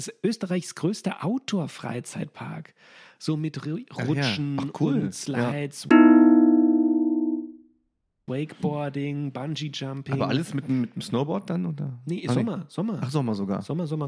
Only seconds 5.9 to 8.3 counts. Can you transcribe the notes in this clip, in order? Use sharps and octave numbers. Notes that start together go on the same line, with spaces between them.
B3 D#4 E4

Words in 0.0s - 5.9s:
ist Österreichs größter Outdoor-Freizeitpark. So mit ja. Rutschen Ach, cool. und Slides,